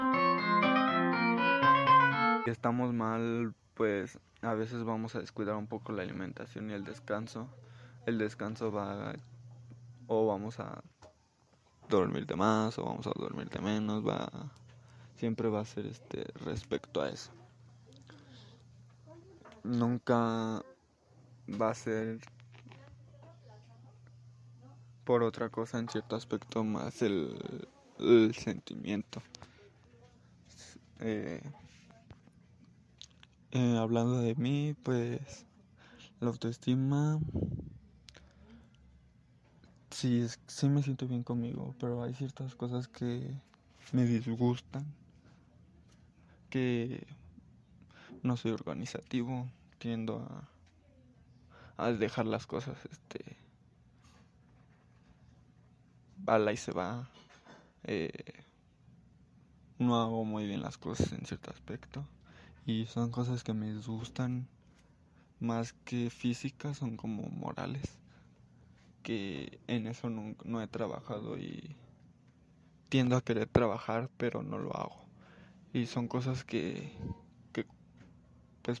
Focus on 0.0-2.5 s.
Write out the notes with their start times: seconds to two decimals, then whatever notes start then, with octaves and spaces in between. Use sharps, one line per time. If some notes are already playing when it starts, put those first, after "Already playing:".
Already playing: C4
0.13 F3 C#5
0.38 G#3 C5
0.63 C4 D5
0.76 D#5
0.88 F3 E5
1.13 A#3 A#4
1.37 C#4 B4
1.62 C#3 C5
1.75 C#5
1.86 C#3 C5
2.00 B4
2.11 A#3 A4